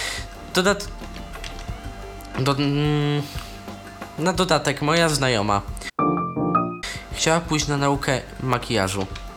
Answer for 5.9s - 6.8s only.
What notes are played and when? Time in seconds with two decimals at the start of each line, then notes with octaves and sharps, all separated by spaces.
5.99 D#2 D3 F3 D6
6.16 F1 D6
6.36 D#2 D3 F3
6.54 A#1 D#6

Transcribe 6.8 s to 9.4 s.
chciała pójść na naukę makijażu.